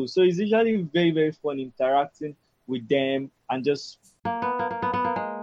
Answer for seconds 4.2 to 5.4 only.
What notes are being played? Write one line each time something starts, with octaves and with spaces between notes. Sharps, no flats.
A#3
B3
A#3
A#3
B3
B3
A#3
G#3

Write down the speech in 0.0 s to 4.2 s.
So it's usually very very fun interacting with them and just